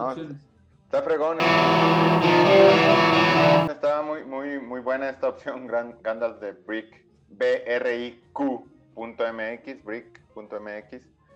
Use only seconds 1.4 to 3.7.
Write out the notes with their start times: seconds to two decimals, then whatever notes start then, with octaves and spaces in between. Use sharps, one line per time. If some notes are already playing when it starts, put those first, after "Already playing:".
Already playing: E3 F#3
2.22 D#3 F3
2.45 F3 G3
2.67 E3 F#3
2.82 G3
2.89 E3 F#3
3.13 E3 F#3
3.34 D3 E3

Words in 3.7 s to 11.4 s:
está muy, muy, muy buena esta opción, Gandalf de Brick, B-R-I-Q.mx, brick.mx.